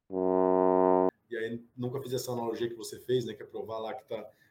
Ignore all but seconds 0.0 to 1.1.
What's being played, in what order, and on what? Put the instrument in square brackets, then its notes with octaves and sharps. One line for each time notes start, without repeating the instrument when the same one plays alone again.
[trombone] F#2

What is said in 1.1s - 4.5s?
e aí nunca fiz essa analogia que você fez, né, que é provar lá que está